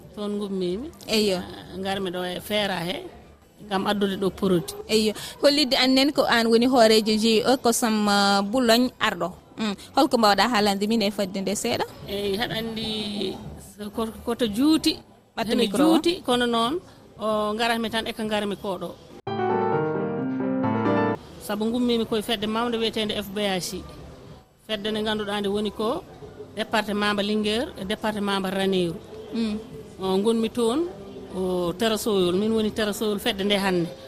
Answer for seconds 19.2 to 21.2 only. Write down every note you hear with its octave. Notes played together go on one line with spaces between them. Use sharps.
A2 G4 G5
F#4 F#5
G3 A#3 A4
A4
D#3 A#4
G3 A#3
C3
G3 C4
A2 A4
A#4
G3 A#3 D4 D5
A4 A5